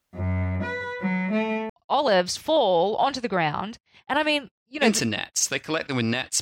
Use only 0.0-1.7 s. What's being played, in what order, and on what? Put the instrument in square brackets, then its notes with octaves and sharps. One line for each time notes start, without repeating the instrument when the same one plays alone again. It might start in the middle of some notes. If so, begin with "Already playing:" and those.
[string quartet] F#2
B4
F#3
A3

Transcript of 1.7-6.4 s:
olives fall onto the ground. And I mean, you know, into nets. They collect them with nets.